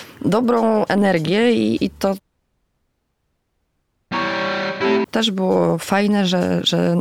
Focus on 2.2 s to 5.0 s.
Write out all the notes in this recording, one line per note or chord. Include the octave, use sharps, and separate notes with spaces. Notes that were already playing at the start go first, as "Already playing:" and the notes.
G3 B3 E4 C#5 A#5
A3 C4 E4 G4 A4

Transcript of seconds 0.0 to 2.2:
dobrą energię i, i, to